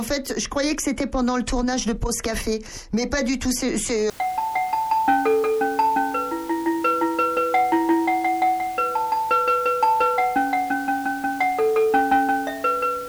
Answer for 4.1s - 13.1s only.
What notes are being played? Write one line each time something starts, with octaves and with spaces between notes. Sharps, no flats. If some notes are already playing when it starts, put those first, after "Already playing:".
F#5
A5
F#5
A5
A5
C#4
A4
A4
C#4
A5
C#4
B4
E4
E4
E4
B4
E4
B4
B4
F#5
E4
E4
F#5
F#5
F#5
F#5
B4
A5
A5
B4
B4
B4
A5
B4
F#5
C#4
F#5
C#4
C#4
C#4
C#4
F#5
A4
A4
C#4
C#4
C#4
E5
B4
B4